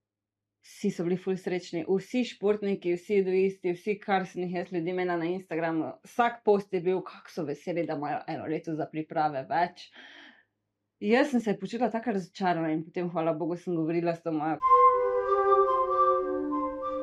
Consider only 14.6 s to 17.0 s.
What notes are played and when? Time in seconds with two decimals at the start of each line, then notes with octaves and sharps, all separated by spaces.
14.61 B4 C6
14.93 G4
15.24 C5 D6
15.46 D6
15.56 F#4
15.67 C6
15.87 C5 D6
16.19 D4
16.51 C5 C6
16.82 D4 D6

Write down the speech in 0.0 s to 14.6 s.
Vsi so bili ful srečni, vsi športniki, vsi duisti, vsi, kar sem jih jaz ljudi imela na Instagramu. Vsak post je bil, kako so veseli, da imajo eno leto za priprave več. Jaz sem se počutila tako razočarana in potem, hvala Bogu, sem govorila s to mojo